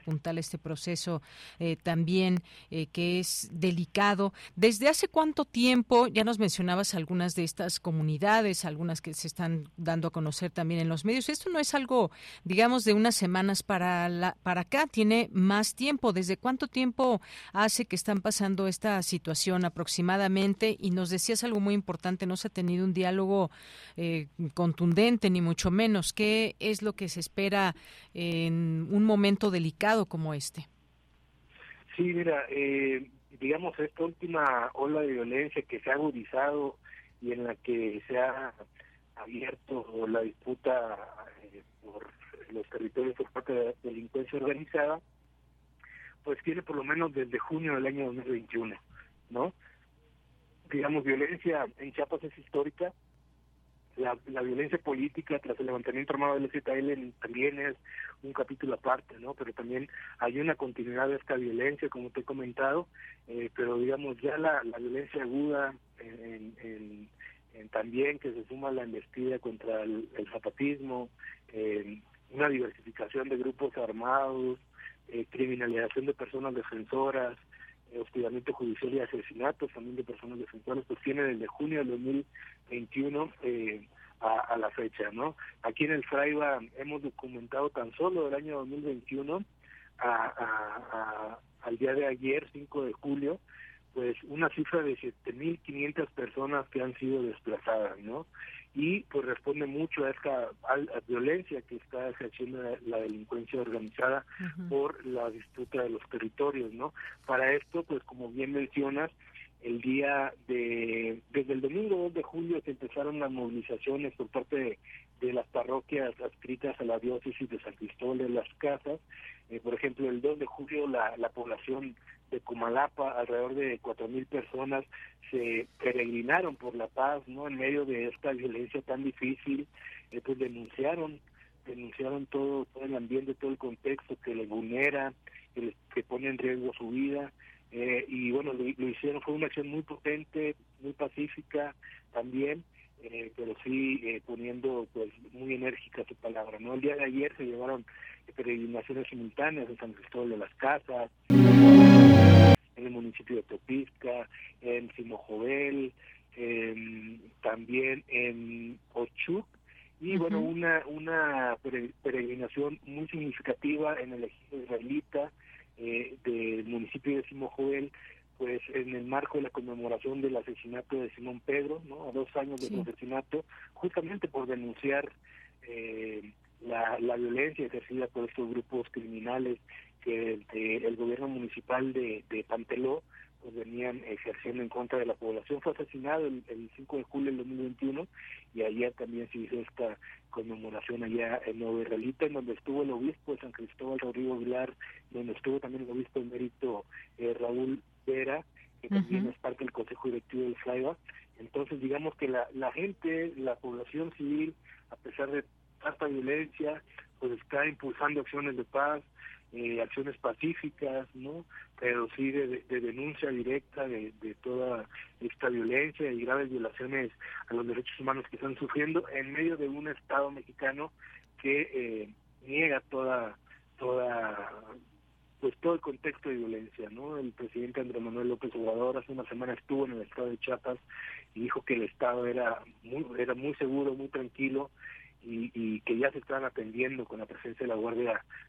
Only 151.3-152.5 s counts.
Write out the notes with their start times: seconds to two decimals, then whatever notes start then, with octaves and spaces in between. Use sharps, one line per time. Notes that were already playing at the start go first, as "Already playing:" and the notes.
Already playing: B2 G3 C#4
151.57 G#5
151.98 G2 E3 A#3 C#4 G5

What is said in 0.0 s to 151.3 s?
Apuntala este proceso también que es delicado. ¿Desde hace cuánto tiempo? Ya nos mencionabas algunas de estas comunidades algunas que se están dando a conocer también en los medios. Esto no es algo, digamos, de unas semanas para, la, para acá, tiene más tiempo. ¿Desde cuánto tiempo hace que están pasando esta situación aproximadamente? Y nos decías algo muy importante, no se ha tenido un diálogo eh, contundente, ni mucho menos. ¿Qué es lo que se espera en un momento delicado como este? Sí, mira, eh, digamos, esta última ola de violencia que se ha agudizado y en la que se ha abierto la disputa eh, por los territorios por parte de la delincuencia organizada, pues tiene por lo menos desde junio del año 2021, ¿no? Digamos, violencia en Chiapas es histórica, la, la violencia política tras el levantamiento armado del ZL también es un capítulo aparte, ¿no? Pero también hay una continuidad de esta violencia, como te he comentado, eh, pero digamos ya la, la violencia aguda en, en, también que se suma la embestida contra el, el zapatismo, eh, una diversificación de grupos armados, eh, criminalización de personas defensoras, hostigamiento judicial y asesinatos también de personas defensoras, pues tiene desde junio del 2021 eh, a, a, la fecha, ¿no? Aquí en el Fraiba hemos documentado tan solo del año 2021 a, a, al día de ayer, 5 de julio, pues una cifra de 7.500 personas que han sido desplazadas, ¿no? Y pues responde mucho a esta violencia que está ejerciendo la, delincuencia organizada por la disputa de los territorios, ¿no? Para esto, pues como bien mencionas, el día de, desde el domingo 2 de julio se empezaron las movilizaciones por parte de, las parroquias adscritas a la diócesis de San Cristóbal de las Casas. Eh, por ejemplo, el 2 de julio la, la población de Comalapa, alrededor de cuatro mil personas se peregrinaron por la paz, ¿no? En medio de esta violencia tan difícil, eh, pues denunciaron, denunciaron todo, todo el ambiente, todo el contexto que le vulnera, que, que pone en riesgo su vida, eh, y bueno, lo, hicieron, fue una acción muy potente, muy pacífica también, eh, pero sí eh, poniendo pues muy enérgica su palabra. no El día de ayer se llevaron peregrinaciones simultáneas en San Cristóbal de las Casas,